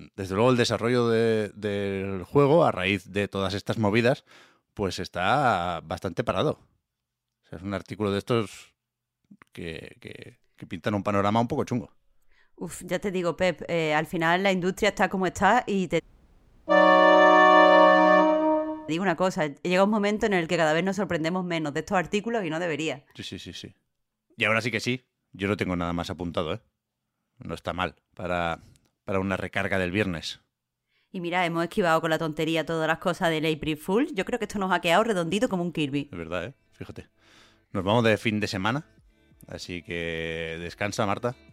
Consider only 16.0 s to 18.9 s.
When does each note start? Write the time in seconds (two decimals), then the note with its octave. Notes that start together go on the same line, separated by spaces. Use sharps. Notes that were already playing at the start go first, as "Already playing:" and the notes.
16.70 F#3 D#4 D5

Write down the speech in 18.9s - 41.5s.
digo una cosa, llega un momento en el que cada vez nos sorprendemos menos de estos artículos y no debería. Sí, sí, sí, sí. Y ahora sí que sí, yo no tengo nada más apuntado, ¿eh? No está mal para, para una recarga del viernes. Y mira, hemos esquivado con la tontería todas las cosas del April Fool. Yo creo que esto nos ha quedado redondito como un Kirby. Es verdad, ¿eh? Fíjate. Nos vamos de fin de semana, así que descansa, Marta.